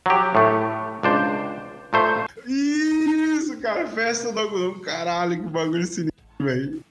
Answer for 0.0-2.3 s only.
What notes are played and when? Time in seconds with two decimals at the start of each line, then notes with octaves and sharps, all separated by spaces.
0.06 F#3 G4
0.35 A2 A3
1.03 C#2 D4 C5
1.93 A#2 A3 C5